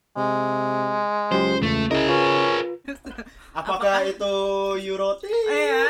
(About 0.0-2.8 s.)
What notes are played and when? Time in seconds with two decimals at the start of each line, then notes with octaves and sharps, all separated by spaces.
0.17 C3 G#3
1.32 C#2 F#3 G4 C5
1.62 E2 C#3 A3
1.91 C2 C#3 E4 G#4 A#4 D#5
2.09 C#4 F4 B4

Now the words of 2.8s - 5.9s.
Apakah itu Euroti Iya.